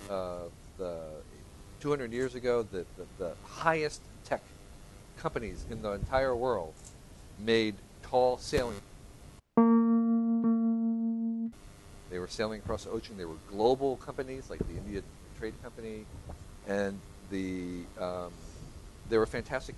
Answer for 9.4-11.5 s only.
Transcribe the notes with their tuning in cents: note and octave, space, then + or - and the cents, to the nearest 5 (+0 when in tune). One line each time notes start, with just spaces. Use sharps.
A#3 -25
A#3 -40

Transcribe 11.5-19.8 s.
They were sailing across the ocean. They were global companies like the India trade company, and the um, they were fantastic.